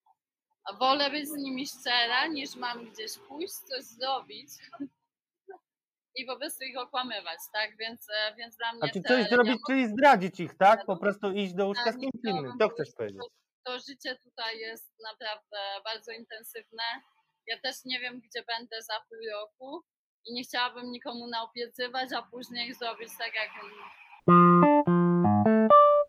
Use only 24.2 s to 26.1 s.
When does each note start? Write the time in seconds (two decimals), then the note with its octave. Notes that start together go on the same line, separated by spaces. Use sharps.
24.28 F3
24.63 D4
24.87 F3
25.24 G#2
25.46 A3
25.70 D5